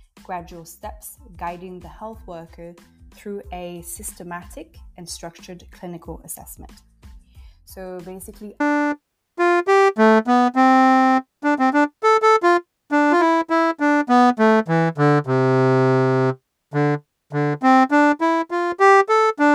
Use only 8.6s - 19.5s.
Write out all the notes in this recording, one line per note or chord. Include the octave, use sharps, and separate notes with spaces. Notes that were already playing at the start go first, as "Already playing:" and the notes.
Already playing: D4
F4
G4
A3
B3
C4
D4
C4
D4
A4
A4
F4
D4
F4
E4
E4
D4
B3
A3
E3
D3
C3
D3
D3
C4
D4
E4
F4
G4
A4
D4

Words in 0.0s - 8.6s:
gradual steps guiding the health worker through a systematic and structured clinical assessment. So basically,